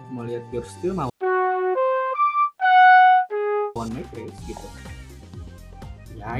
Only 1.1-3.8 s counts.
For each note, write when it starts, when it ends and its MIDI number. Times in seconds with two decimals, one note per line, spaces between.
1.22 1.73 66
1.74 2.13 72
2.14 2.44 86
2.61 3.19 78
3.30 3.66 68